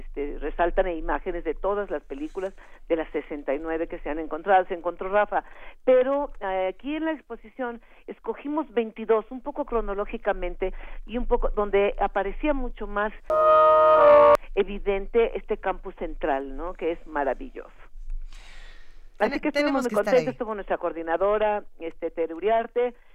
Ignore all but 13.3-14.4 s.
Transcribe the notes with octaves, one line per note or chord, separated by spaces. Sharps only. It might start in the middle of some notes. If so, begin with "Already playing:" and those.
Already playing: F4 A#4 D#5
D4 F#4 A#4 D5 F#5